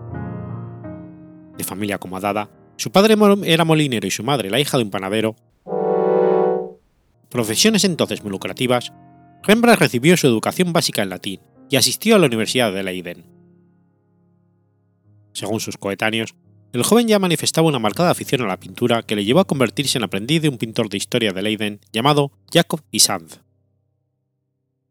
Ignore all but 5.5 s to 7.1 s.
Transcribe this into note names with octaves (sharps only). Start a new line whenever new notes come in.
E3 F#3 G3 F#4 A4 B4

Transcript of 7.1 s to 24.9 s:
profesiones entonces muy lucrativas, Rembrandt recibió su educación básica en latín y asistió a la Universidad de Leiden. Según sus coetáneos, el joven ya manifestaba una marcada afición a la pintura que le llevó a convertirse en aprendiz de un pintor de historia de Leiden llamado Jacob Isand.